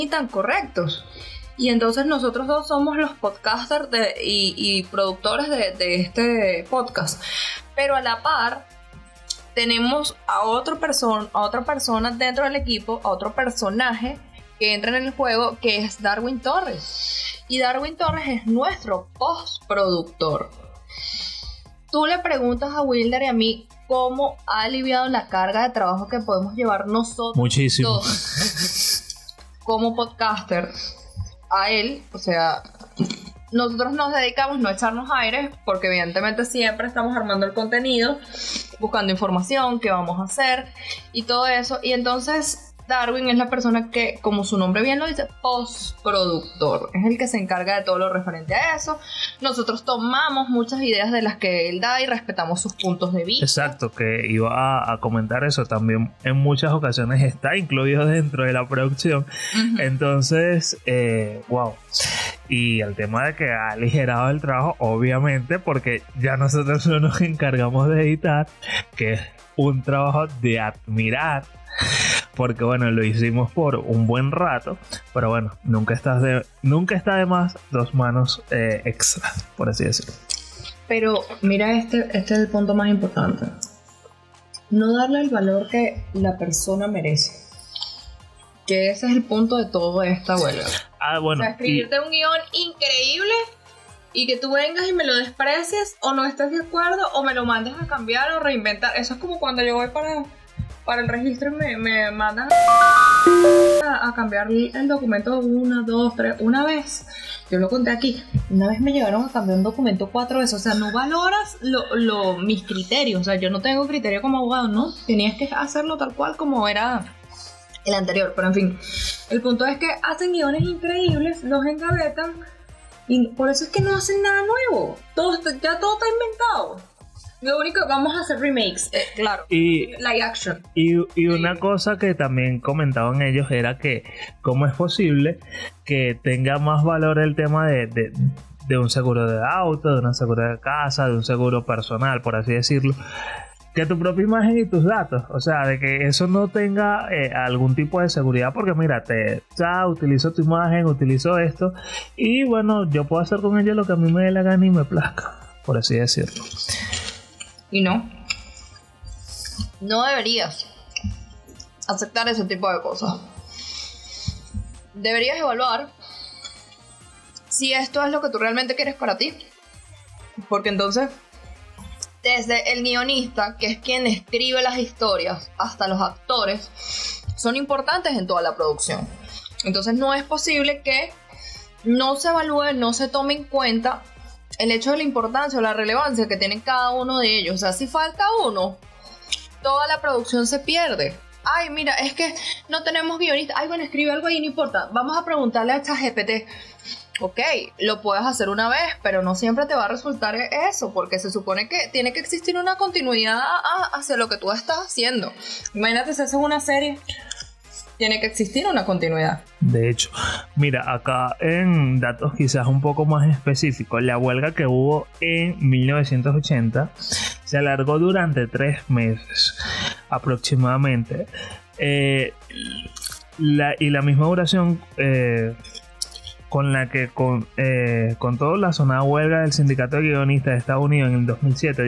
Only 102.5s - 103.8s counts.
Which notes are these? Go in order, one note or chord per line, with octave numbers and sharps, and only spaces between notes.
F5
D6
F#6
D#6
F4
D5